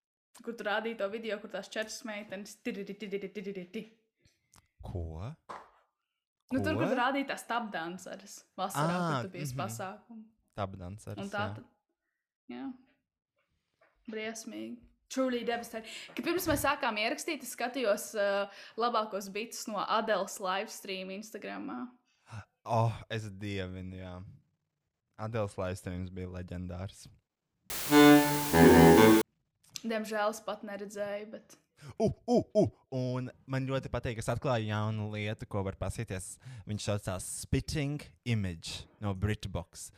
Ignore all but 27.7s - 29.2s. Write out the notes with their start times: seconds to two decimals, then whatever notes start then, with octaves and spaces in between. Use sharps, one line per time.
27.91 D3
28.53 E2
28.63 F#2
28.72 E2
28.96 A2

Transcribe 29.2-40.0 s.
Diemžēl es pat neredzēju, bet. Uh, uh, uh. Un man ļoti patīk, ka es atklāju jaunu lietu, ko var pasīties. Viņš saucās Spitting Image no Britbox.